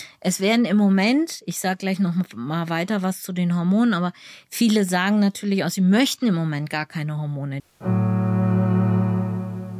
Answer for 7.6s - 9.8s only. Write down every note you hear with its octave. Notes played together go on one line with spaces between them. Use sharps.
A2 F#3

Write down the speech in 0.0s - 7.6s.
Es werden im Moment, ich sage gleich noch mal weiter was zu den Hormonen, aber viele sagen natürlich auch, sie möchten im Moment gar keine Hormone.